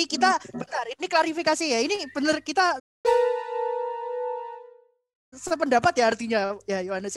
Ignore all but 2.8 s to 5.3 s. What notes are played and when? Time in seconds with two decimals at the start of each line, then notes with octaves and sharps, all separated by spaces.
3.05 A#4 B4 A5 A#5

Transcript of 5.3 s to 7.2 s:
sependapat ya artinya ya Yohanes